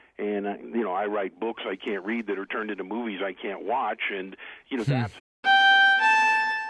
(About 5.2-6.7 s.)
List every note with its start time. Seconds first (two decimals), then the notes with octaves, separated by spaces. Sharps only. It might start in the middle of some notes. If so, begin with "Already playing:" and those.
5.45 G5
6.01 A5